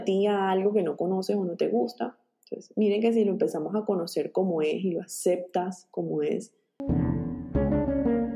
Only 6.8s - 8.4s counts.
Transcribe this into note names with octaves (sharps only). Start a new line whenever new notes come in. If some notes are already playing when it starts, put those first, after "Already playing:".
Already playing: C#4
F1 E2 D3
C#2 C#3 C#4
D4
C#4
A#3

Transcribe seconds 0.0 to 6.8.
ti a algo que no conoces o no te gusta. Entonces, miren que si lo empezamos a conocer como es y lo aceptas como es,